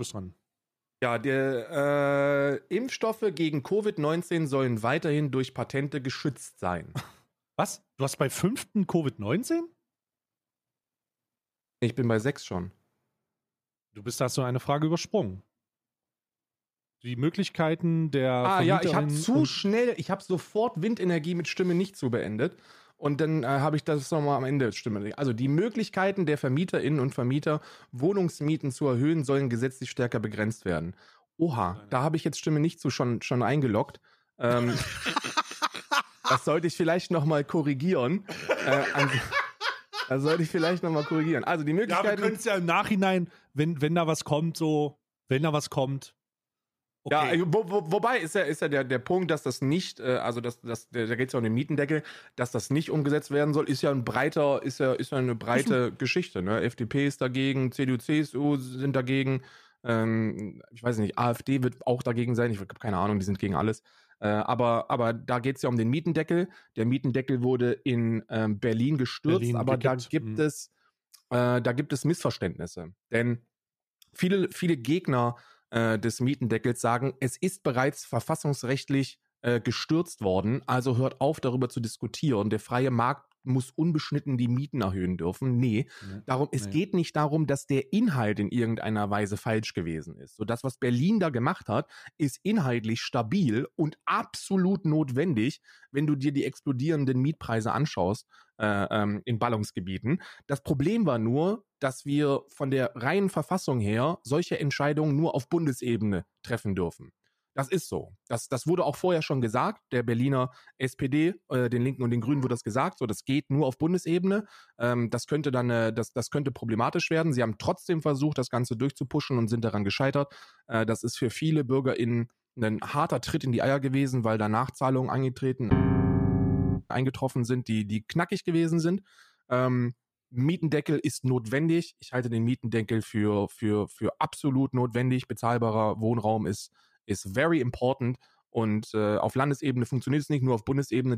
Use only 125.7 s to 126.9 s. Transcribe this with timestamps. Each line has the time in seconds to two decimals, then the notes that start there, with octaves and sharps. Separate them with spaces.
125.71 G#1 F#2 C3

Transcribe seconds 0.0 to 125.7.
bist dran. Ja, der äh, Impfstoffe gegen Covid-19 sollen weiterhin durch Patente geschützt sein. Was? Du hast bei fünften Covid-19? Ich bin bei sechs schon. Du bist da so eine Frage übersprungen. Die Möglichkeiten der. Ah ja, ich habe zu schnell, ich habe sofort Windenergie mit Stimme nicht zu beendet. Und dann äh, habe ich das nochmal am Ende Stimme. Also die Möglichkeiten der Vermieterinnen und Vermieter, Wohnungsmieten zu erhöhen, sollen gesetzlich stärker begrenzt werden. Oha, da habe ich jetzt Stimme nicht zu schon, schon eingeloggt. Ähm, das sollte ich vielleicht nochmal korrigieren. Äh, das sollte ich vielleicht nochmal korrigieren. Also die Möglichkeiten. Ja, wir können es ja im Nachhinein, wenn, wenn da was kommt, so, wenn da was kommt, Okay. Ja, wo, wo, wobei ist ja, ist ja der, der Punkt, dass das nicht, äh, also das, das, da geht es ja um den Mietendeckel, dass das nicht umgesetzt werden soll, ist ja ein breiter, ist ja, ist ja eine breite Geschichte. Ne? FDP ist dagegen, CDU, CSU sind dagegen, ähm, ich weiß nicht, AfD wird auch dagegen sein, ich habe keine Ahnung, die sind gegen alles. Äh, aber, aber da geht es ja um den Mietendeckel. Der Mietendeckel wurde in ähm, Berlin gestürzt, Berlin aber gekippt. da gibt mhm. es, äh, da gibt es Missverständnisse. Denn viele, viele Gegner äh, des Mietendeckels sagen, es ist bereits verfassungsrechtlich äh, gestürzt worden, also hört auf darüber zu diskutieren. Der freie Markt muss unbeschnitten die Mieten erhöhen dürfen. Nee, nee darum, es nee. geht nicht darum, dass der Inhalt in irgendeiner Weise falsch gewesen ist. So das, was Berlin da gemacht hat, ist inhaltlich stabil und absolut notwendig, wenn du dir die explodierenden Mietpreise anschaust äh, ähm, in Ballungsgebieten. Das Problem war nur, dass wir von der reinen Verfassung her solche Entscheidungen nur auf Bundesebene treffen dürfen. Das ist so. Das, das wurde auch vorher schon gesagt. Der Berliner SPD, äh, den Linken und den Grünen wurde das gesagt. So, das geht nur auf Bundesebene. Ähm, das könnte dann, äh, das, das könnte problematisch werden. Sie haben trotzdem versucht, das Ganze durchzupuschen und sind daran gescheitert. Äh, das ist für viele BürgerInnen ein harter Tritt in die Eier gewesen, weil da Nachzahlungen eingetreten,